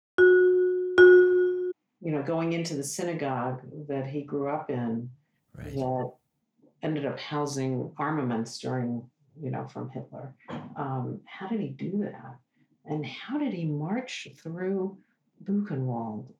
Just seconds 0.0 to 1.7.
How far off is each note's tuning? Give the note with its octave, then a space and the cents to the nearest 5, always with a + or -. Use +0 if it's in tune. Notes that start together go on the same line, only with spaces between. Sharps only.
F#4 -25
F#4 -35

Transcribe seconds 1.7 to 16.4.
You know, going into the synagogue that he grew up in right. that ended up housing armaments during, you know, from Hitler. Um, how did he do that? And how did he march through Buchenwald?